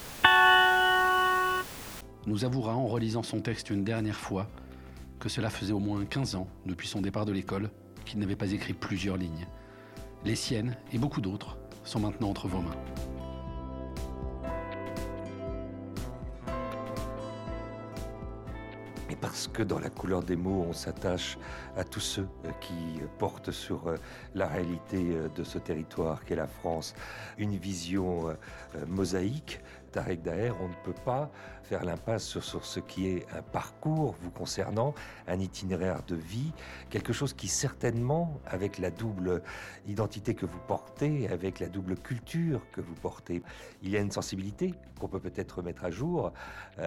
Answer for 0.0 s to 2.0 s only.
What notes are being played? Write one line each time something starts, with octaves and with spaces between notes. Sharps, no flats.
F#4 A5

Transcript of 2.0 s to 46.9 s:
nous avouera en relisant son texte une dernière fois que cela faisait au moins 15 ans, depuis son départ de l'école, qu'il n'avait pas écrit plusieurs lignes. Les siennes et beaucoup d'autres sont maintenant entre vos mains. Parce que dans la couleur des mots, on s'attache à tous ceux euh, qui portent sur euh, la réalité euh, de ce territoire qu'est la France. Une vision mosaïque, Tarek Daher, on ne peut pas faire l'impasse sur, ce qui est un parcours vous concernant, un itinéraire de vie, quelque chose qui certainement, avec la double identité que vous portez, avec la double culture que vous portez, il y a une sensibilité qu'on peut peut-être mettre à jour